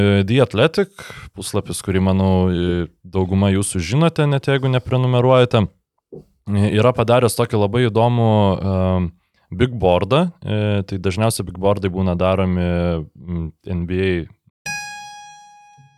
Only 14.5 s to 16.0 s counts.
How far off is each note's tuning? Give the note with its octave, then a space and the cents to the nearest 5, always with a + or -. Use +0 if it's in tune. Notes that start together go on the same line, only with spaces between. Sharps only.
G#5 -10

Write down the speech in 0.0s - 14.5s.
The Athletic puslapis, kurį, manau, dauguma jūsų žinote, net jeigu neprenumeruojate, yra padaręs tokį labai įdomų um, big boardą. E, Tai dažniausiai big boardai būna daromi NBA